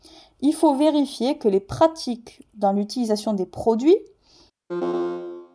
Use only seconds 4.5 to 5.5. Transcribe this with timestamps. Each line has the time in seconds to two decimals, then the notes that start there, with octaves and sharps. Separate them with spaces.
4.70 F3
4.81 F2
4.93 F2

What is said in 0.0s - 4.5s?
Il faut vérifier que les pratiques dans l'utilisation des produits